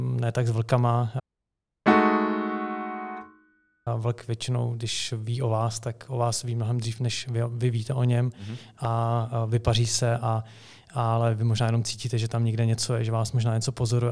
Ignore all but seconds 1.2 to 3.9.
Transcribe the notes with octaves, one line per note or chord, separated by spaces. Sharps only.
G#3 A3 D#4 F#4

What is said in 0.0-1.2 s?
ne tak s vlkama.